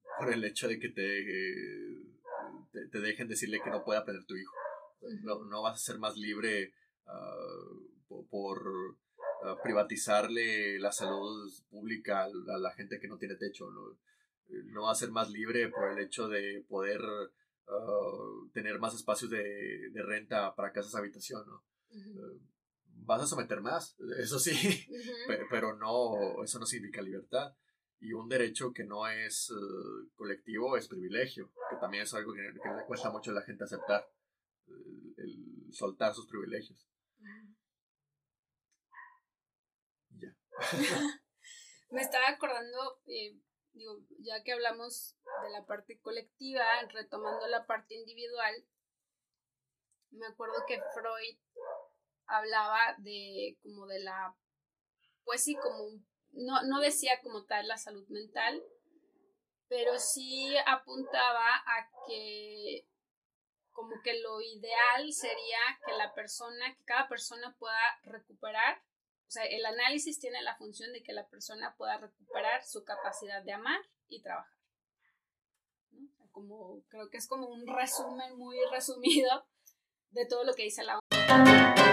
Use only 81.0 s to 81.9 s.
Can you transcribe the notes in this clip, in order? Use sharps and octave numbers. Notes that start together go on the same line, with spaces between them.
D#5 E5
A2 D3 C4
F4 F#4 A4 C#5 D#5
B3
C#3 G3 E4 B4 C5 E5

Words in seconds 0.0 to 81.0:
por el hecho de que te, te, dejen decirle que no puede aprender tu hijo. No, no vas a ser más libre Uh, por uh, privatizarle la salud pública a la gente que no tiene techo. ¿no? no va a ser más libre por el hecho de poder uh, tener más espacios de, renta para casas habitación, ¿no? Uh, vas a someter más, eso sí, pero, no, eso no significa libertad. Y un derecho que no es uh, colectivo es privilegio, que también es algo que, le cuesta mucho a la gente aceptar, el, soltar sus privilegios. Ya. Me estaba acordando, eh, digo, ya que hablamos de la parte colectiva, retomando la parte individual, me acuerdo que Freud hablaba de como de la, pues sí, como, no, no decía como tal la salud mental, pero sí apuntaba a que como que lo ideal sería que la persona, que cada persona pueda recuperar, o sea, el análisis tiene la función de que la persona pueda recuperar su capacidad de amar y trabajar. como, creo que es como un resumen muy resumido de todo lo que dice la